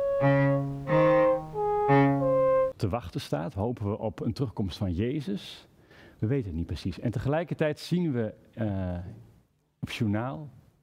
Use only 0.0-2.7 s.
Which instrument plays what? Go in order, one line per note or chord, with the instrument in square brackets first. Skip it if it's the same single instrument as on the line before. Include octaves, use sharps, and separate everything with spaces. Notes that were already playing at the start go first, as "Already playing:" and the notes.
Already playing: [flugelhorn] C#5
[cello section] C#3
[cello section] D#3 [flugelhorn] C5
[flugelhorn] G#4
[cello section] C#3
[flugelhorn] C5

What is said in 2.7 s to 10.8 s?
te wachten staat? Hopen we op een terugkomst van Jezus? We weten het niet precies. En tegelijkertijd zien we uh, op journaal